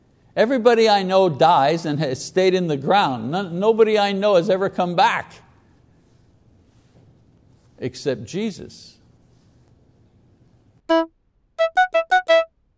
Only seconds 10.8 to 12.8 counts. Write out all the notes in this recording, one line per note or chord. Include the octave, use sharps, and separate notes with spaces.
E4
E5
F#5
E5
F#5
E5